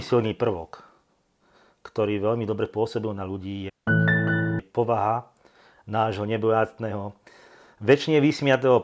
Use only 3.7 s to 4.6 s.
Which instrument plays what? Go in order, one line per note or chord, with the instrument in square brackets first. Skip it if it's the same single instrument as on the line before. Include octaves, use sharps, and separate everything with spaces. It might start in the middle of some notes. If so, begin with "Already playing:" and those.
[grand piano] A2 E3 F#6
A6
F#6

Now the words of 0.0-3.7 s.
silný prvok, ktorý veľmi dobre pôsobil na ľudí,